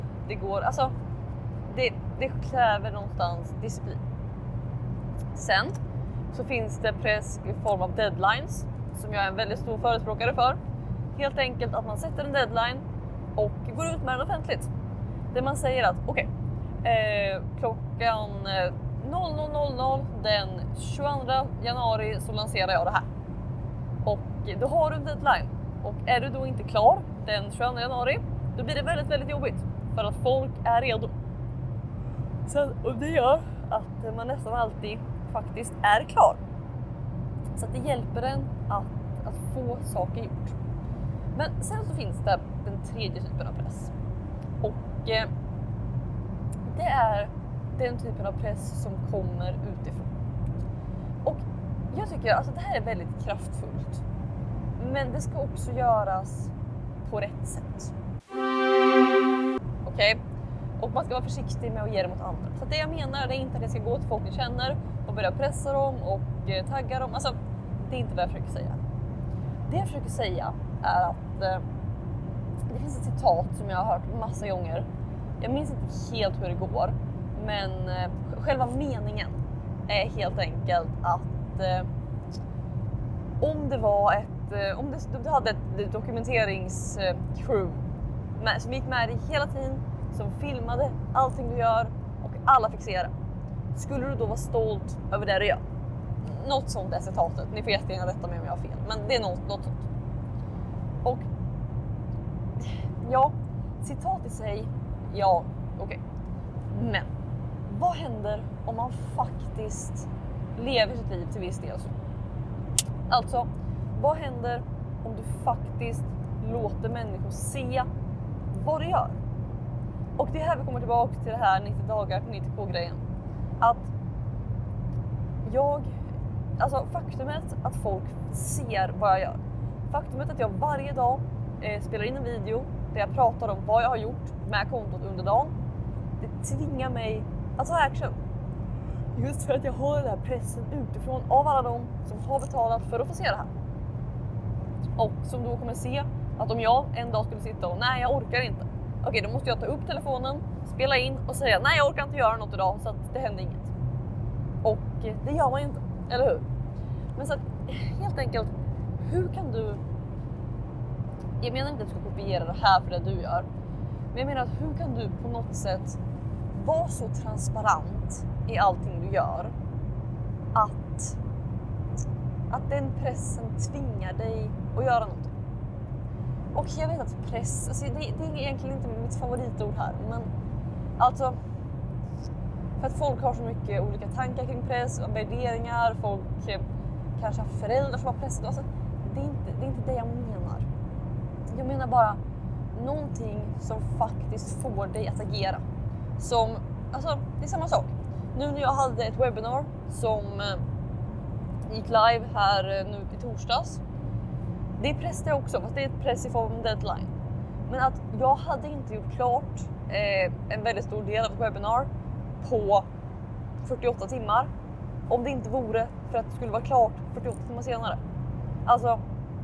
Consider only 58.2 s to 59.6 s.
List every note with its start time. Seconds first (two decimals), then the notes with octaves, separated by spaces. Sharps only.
58.34 C4 G4